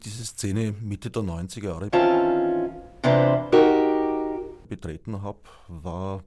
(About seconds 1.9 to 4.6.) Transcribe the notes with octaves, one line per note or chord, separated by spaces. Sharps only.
D#3 E3 C4 C#4 F4 A5
C3 E3 D4 F4 B4 C5
D#4 F#4 G4 A#4